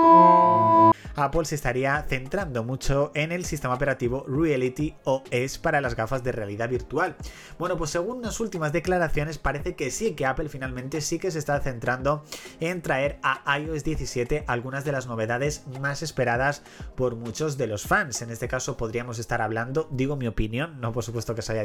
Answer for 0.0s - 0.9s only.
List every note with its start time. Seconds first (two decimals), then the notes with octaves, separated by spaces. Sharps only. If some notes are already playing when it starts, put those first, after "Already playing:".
Already playing: E4
0.10 F3
0.41 A2
0.72 A2